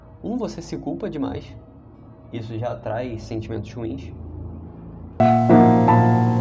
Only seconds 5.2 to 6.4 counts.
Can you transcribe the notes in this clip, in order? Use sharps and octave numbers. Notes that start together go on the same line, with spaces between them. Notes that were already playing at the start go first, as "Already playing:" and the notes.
Already playing: A#2 E5 F#5
F3 A#3 D#4 E5 F#5
A#2 A5 B5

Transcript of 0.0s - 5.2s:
um, você se culpa demais, isso já atrai sentimentos ruins.